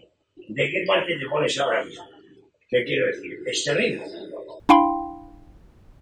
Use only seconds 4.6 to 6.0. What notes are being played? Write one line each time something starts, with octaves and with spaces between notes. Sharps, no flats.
D4 E4 F5 G5 B5 C6